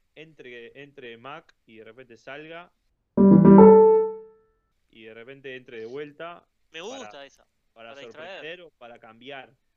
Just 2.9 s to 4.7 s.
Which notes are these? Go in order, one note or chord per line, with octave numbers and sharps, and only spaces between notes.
G3
E3
G3
A4